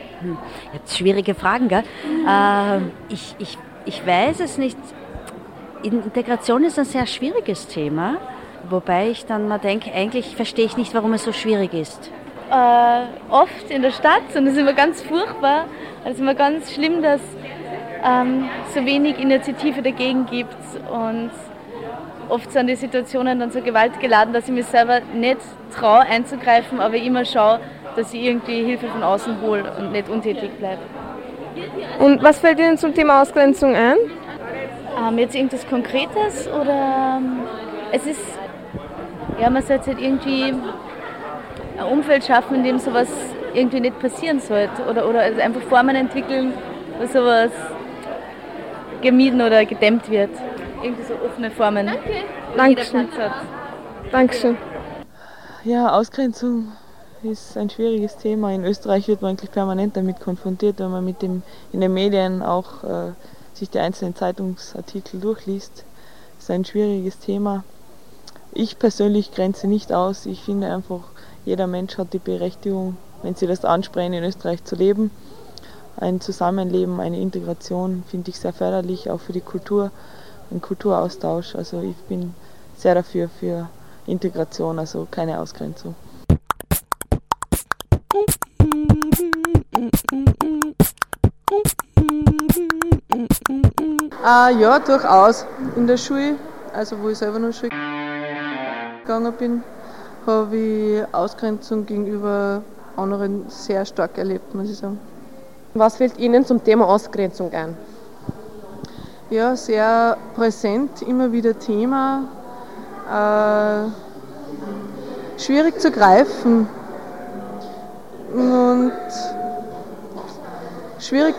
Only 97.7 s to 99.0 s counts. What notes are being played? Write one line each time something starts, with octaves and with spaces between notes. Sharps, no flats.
D3
D3
C3
A#2